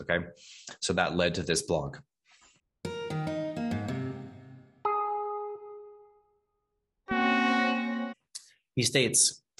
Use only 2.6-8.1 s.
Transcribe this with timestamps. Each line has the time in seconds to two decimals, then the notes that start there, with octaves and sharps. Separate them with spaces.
2.85 A#4
3.10 D#3
3.27 D#4
3.56 A#3
3.71 G#2
3.88 C3
4.85 G#4
7.11 A#3 C4 C#4 F#4 A#6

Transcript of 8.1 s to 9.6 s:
He states,